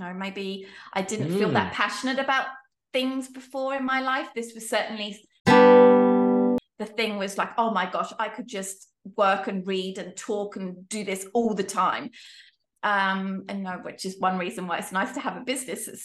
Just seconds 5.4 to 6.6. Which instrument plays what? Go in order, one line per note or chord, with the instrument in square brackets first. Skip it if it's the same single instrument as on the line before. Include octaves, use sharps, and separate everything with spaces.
[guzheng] G3 B3 D4